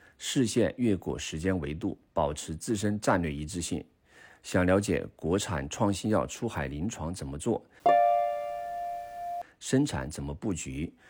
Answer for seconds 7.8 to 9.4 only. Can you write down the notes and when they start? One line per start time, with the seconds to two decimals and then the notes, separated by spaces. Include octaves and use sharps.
7.86 D5 F5